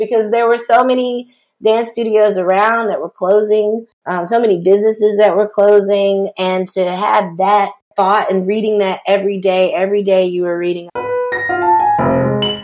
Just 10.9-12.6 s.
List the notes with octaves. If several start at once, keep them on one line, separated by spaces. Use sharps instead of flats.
B4
A#6
F4
A5
G#5
F1
G#3
F#7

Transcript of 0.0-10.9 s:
Because there were so many dance studios around that were closing, um, so many businesses that were closing. And to have that thought and reading that every day, every day you were reading